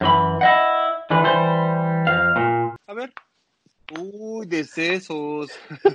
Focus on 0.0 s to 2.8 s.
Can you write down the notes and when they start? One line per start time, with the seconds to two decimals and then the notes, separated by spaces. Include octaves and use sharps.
0.01 F#2 E3 B5
0.41 E4 D#5 F#5
1.11 D3 E3 D4 B4
1.24 E3 G3 C5
2.07 F2 F5
2.36 A#2